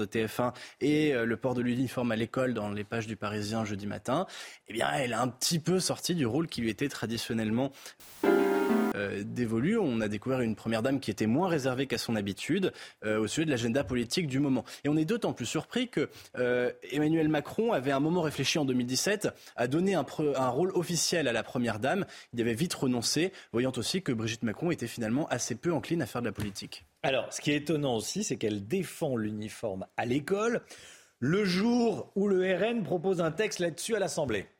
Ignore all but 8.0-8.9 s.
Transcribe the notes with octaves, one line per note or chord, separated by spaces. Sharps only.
G3 C4 D4 E4 F4 G#4
C#4 D#4
C#4 D#4
A3 B3